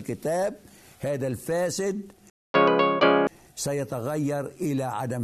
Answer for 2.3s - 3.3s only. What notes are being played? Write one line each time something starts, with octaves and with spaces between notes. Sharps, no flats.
C#3 F3 G#3 C#4 C#5
B4
C#5
C#3 F3 G#3 C#4 D5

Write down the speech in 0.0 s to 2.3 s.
الكتاب هذا الفاسد